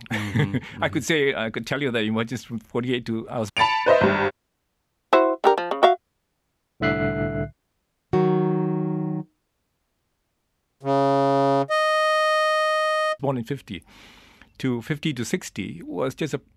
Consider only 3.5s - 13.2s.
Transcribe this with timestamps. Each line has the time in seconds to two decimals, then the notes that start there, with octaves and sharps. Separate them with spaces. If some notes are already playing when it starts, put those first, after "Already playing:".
3.57 A5 B5 A6 C#7 D7 F7
3.86 B4 C5 D#5 E5
4.01 G#1 G2
5.13 E4 F#4 C5
5.44 D3 G4 A#4
5.58 F3
5.71 C#3
5.83 F#4 E5 F5
6.80 C2 A2 D3 E5 F#6 C7
8.13 D#3 F#3 F#4
10.83 C#3
11.70 D#5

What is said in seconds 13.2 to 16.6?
born in 50, to 50 to 60 was just a,